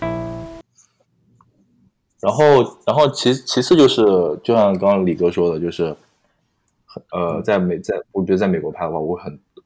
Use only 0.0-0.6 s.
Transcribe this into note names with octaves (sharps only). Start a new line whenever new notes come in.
A#1 E4